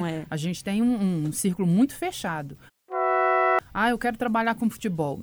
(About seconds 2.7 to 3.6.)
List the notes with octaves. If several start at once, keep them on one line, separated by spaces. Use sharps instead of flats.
F#4 B4 E5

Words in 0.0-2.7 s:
não é. A gente tem um, um círculo muito fechado.